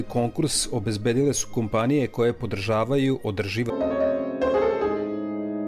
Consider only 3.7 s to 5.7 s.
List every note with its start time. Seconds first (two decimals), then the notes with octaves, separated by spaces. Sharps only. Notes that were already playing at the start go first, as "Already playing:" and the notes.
Already playing: F#2 C#3 F#3 A3 C4 A4 C5
3.81 D#5
3.90 C#5
4.00 D#5
4.42 C5
4.54 G#4
4.61 A4
4.81 A2 G#3 D#4 G#4